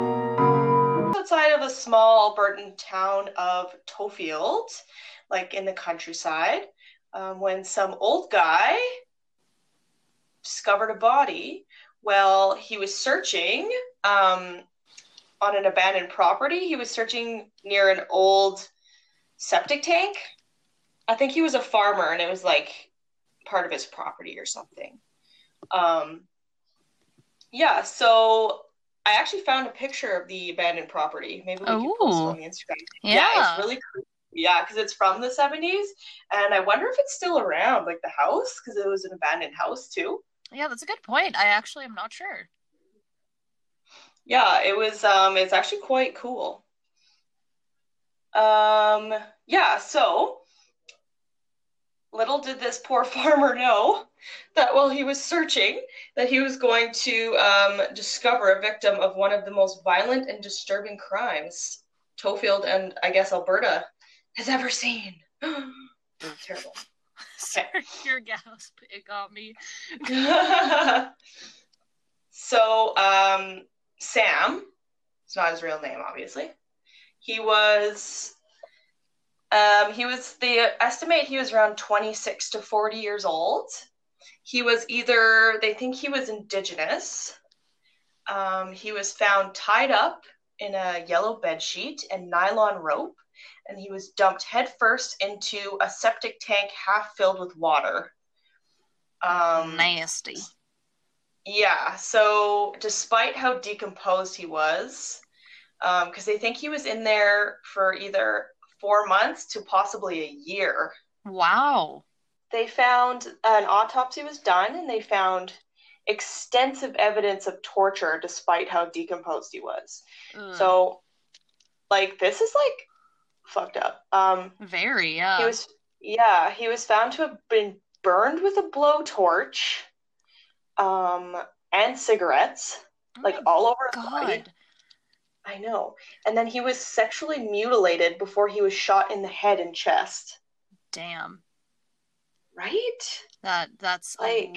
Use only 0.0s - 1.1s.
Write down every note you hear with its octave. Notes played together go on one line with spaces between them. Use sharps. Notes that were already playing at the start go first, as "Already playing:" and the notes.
Already playing: B2 A#3 A#5
C#3 F#3 A#3 B5
E3 G#3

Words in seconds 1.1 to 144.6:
outside of the small Albertan town of Tofield, like in the countryside, um, when some old guy discovered a body. Well, he was searching um, on an abandoned property. He was searching near an old septic tank. I think he was a farmer and it was like part of his property or something. Um, yeah, so I actually found a picture of the abandoned property. Maybe we can post it on the Instagram. Yeah. it's really cool. Yeah, because it's from the 70s. And I wonder if it's still around, like the house, because it was an abandoned house too. Yeah, that's a good point. I actually am not sure. Yeah, it was um it's actually quite cool. Um yeah, so little did this poor farmer know that while he was searching that he was going to um, discover a victim of one of the most violent and disturbing crimes Tofield and I guess Alberta has ever seen. Terrible. Sorry, your gasp. It got me. so, um, Sam, it's not his real name, obviously. He was, um, he was, they estimate he was around 26 to 40 years old. He was either, they think he was indigenous. Um, he was found tied up in a yellow bed sheet and nylon rope, and he was dumped headfirst into a septic tank half filled with water. Um, Nasty. yeah, so despite how decomposed he was, because they think he was in there for either four months to possibly a year, Wow. they found an autopsy was done and they found extensive evidence of torture despite how decomposed he was. Ugh. So, like, this is like fucked up. Um, very, yeah. he was, yeah, he was found to have been burned with a blowtorch, um, and cigarettes, Oh like all over his body. I know. And then he was sexually mutilated before he was shot in the head and chest. Damn. Right? That that's Like-